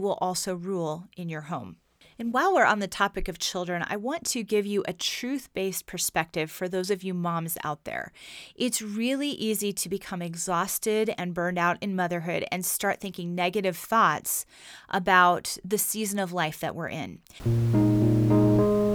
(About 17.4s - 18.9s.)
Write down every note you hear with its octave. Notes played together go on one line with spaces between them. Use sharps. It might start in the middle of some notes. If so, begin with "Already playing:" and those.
A#2
G#3 D#4
A#2
G#3 D#4
G#3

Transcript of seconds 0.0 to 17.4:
will also rule in your home. And while we're on the topic of children, I want to give you a truth based perspective for those of you moms out there. It's really easy to become exhausted and burned out in motherhood and start thinking negative thoughts about the season of life that we're in.